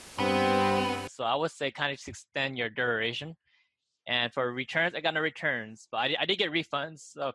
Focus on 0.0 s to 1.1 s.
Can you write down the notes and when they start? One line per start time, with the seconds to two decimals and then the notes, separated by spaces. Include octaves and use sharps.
0.19 G2 B3 C4